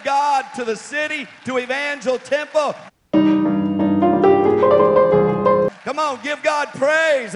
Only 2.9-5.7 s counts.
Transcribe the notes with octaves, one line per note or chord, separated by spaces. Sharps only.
G3 D#4
G2
G2 D#4
F4
G3
G4
A#2 G#4
C5
D5
G#3 C5
C5
C2 G#4
G#4
C5